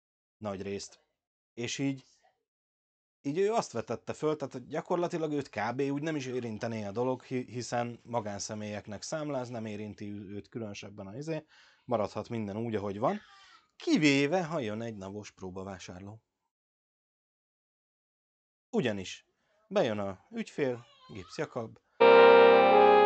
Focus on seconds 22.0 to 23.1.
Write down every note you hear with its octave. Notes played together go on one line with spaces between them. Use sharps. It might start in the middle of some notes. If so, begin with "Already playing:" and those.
Already playing: A#2 G3 C4 A#4
G#4